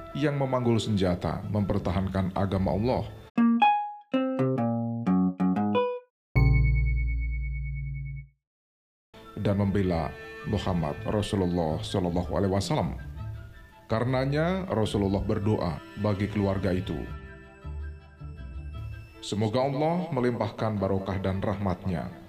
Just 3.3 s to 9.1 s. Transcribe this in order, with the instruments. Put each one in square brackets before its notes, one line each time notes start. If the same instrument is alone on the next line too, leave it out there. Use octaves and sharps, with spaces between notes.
[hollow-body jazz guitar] A#3
G#5
C4
C3
A#2
F#2
F#2
G#2
B4
[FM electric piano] A#1 C#3 C#7